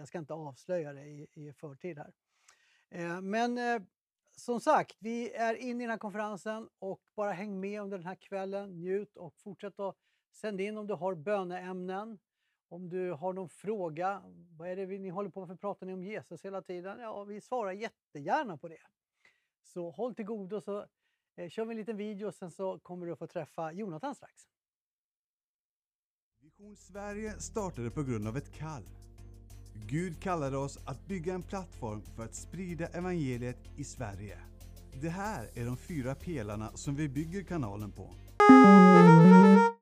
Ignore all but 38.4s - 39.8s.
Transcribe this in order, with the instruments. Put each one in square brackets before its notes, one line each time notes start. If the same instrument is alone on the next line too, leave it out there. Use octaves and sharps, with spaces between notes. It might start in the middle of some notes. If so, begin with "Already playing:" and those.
Already playing: [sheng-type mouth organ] G#4
[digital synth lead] C4
G3
F#3
[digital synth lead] F3 [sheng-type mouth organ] A4
[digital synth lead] E3 [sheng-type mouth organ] A#4
[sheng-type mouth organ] A4
[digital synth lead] F#3
[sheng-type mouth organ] A#4
[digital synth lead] G3 [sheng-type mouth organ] A4
[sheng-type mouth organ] A#4